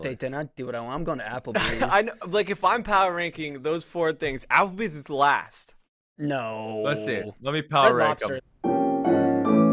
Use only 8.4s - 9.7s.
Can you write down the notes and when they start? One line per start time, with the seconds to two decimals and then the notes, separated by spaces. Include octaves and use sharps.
8.64 C3 F3 A#3 C#4 G5
9.04 G#2 F3 A#3 C#4 F#5
9.45 A2 E3 A3 C#4 D6